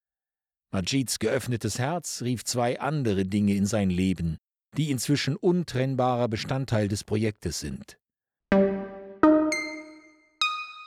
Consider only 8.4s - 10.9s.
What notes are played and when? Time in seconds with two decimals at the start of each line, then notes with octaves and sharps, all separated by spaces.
8.52 G3
9.23 D#4
9.52 C7
10.41 D#6